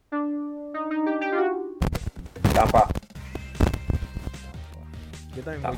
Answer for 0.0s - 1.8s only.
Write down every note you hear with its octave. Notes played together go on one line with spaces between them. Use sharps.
D4
D#4
D#4
G4
G4
F4
F#4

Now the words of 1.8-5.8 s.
Tampa. Yo también voy.